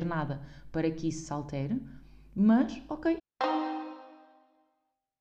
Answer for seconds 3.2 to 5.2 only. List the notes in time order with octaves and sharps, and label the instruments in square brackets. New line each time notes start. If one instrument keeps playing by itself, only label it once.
[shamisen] C4 D#4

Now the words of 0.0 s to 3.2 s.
nada para que isso se altere, mas, ok,